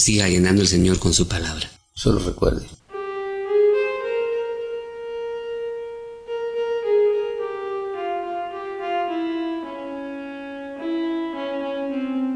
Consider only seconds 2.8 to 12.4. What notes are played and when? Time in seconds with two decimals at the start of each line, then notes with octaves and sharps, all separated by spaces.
2.90 G4
3.47 G#4
3.75 C5
4.03 A#4
4.31 A#4
4.59 A#4
6.28 A#4
6.56 A#4
6.84 G#4
7.12 A#4
7.41 G4
7.96 F4
8.25 F4
8.53 G4
8.81 F4
9.09 E4
9.65 C#4
10.78 E4
11.35 C#4
11.62 C#4
11.91 C4